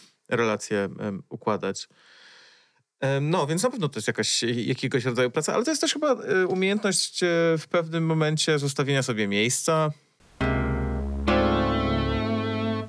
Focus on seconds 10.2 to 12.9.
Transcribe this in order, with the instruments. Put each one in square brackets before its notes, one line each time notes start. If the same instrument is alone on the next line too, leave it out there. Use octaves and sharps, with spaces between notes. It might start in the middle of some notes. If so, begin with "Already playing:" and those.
[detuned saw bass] C#2 [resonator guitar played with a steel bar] C3 A#3 [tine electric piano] G#3
[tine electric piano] G#2 C4 [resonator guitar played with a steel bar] G#3 F4 D5 [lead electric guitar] A3